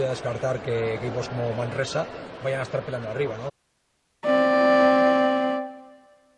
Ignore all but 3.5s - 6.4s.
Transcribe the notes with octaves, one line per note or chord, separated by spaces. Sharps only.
C4 D5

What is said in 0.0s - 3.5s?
a descartar que equipos como Manresa vayan a estar peleando arriba, ¿no?